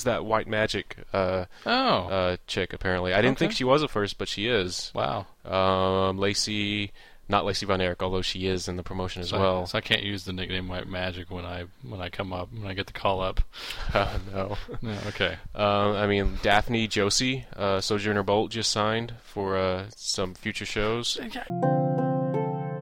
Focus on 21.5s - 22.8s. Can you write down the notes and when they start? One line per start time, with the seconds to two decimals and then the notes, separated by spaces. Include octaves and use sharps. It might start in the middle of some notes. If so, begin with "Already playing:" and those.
Already playing: C3 F3 F4
21.62 D3 C4
21.98 C4
22.34 A4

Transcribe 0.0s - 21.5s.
that white magic uh, Oh, uh, chick. Apparently, I didn't think she was at first, but she is. wow. Um, Lacey, not Lacey Von Erich, although she is in the promotion as So, well. so I can't use the nickname White Magic when I when I come up when I get the call up. Uh, no. No, okay. Um, I mean, Daffney Josie, uh, Sojourner Bolt just signed for uh, some future shows.